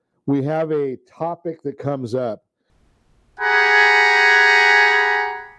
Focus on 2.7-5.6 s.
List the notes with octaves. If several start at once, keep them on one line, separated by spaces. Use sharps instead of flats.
G4 G#4 F#5 G#5 A#5 B5